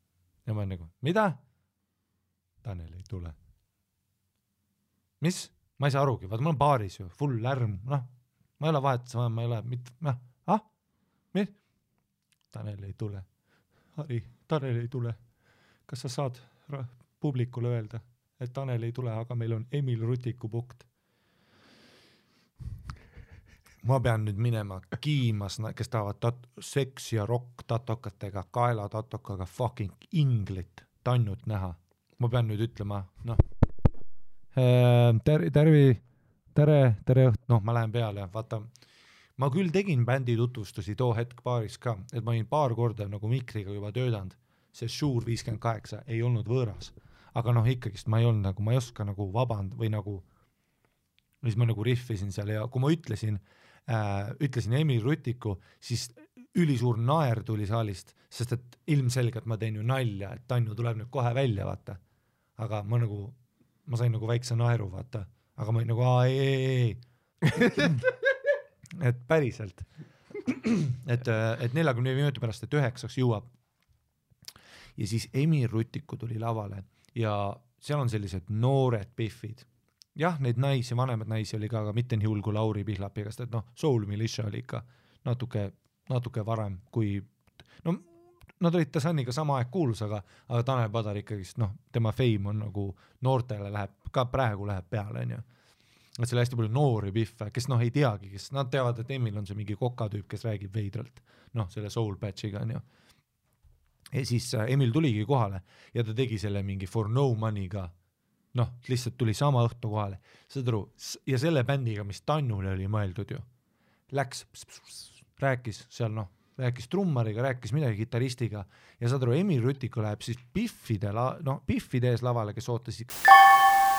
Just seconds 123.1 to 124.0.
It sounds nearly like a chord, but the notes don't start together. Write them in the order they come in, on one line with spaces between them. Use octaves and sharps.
A6 G5 C#6